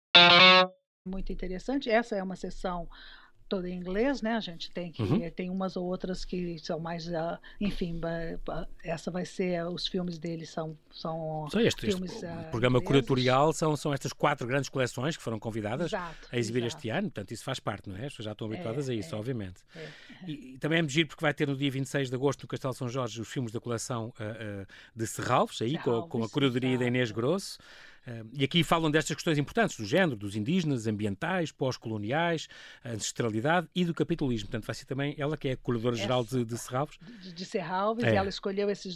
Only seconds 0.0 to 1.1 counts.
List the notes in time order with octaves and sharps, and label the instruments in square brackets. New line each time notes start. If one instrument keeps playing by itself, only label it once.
[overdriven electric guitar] F3
F3
F#3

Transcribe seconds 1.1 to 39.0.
muito interessante. Essa é uma sessão toda em inglês, né? A gente tem que uhum. tem umas ou outras que são mais, uh, enfim, essa vai ser os filmes dele são são este, filmes este, uh, programa ingleses. curatorial são são estas quatro grandes coleções que foram convidadas exato, a exibir exato. este ano, portanto isso faz parte, não é? As pessoas já estão habituadas é, a isso, é, obviamente. É. E, e, também é muito porque vai ter no dia 26 de agosto no Castelo São Jorge os filmes da coleção uh, de Serralves, aí Serralves, com, com, a curadoria exato. da Inês Grosso. Uh, e aqui falam destas questões importantes, do género, dos indígenas, ambientais, pós-coloniais, ancestralidade e do capitalismo. Portanto, vai ser também ela que é a curadora-geral de, de Serralves. De, de Serralves, é. e ela escolheu esses